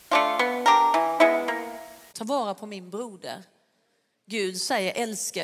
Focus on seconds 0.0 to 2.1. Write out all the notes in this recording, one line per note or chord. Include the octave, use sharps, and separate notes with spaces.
A3 D4 F4
B3
D4 G4 A#4
E3
G#3 B3 E4
A#3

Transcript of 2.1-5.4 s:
ta vara på min broder. Gud säger älska